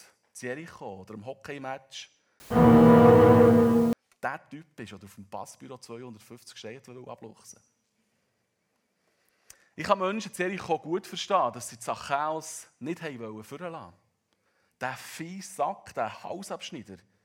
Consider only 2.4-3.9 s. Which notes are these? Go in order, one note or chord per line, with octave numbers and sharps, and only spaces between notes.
D#2 G#2 B2 E3 A#3 B3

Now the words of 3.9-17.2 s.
der Typ ist oder auf dem Passbüro 250 steht, der abluchsen Ich kann Menschen in Jericho gut verstehen, dass sie Zachäus nicht haben wollen der fiese Sack, der Hausabschneider.